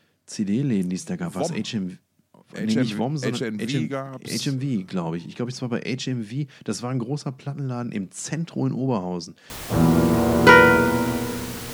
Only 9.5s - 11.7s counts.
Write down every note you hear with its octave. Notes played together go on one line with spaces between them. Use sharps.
B1 E2 A#2
A#4 B4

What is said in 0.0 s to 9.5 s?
CD-Läden, die es da gab? Was? HM, HM, nee, nicht WOM, sondern HMV, HMV glaube ich. Ich glaube, es war bei HMV. Das war ein großer Plattenladen im Zentrum in Oberhausen.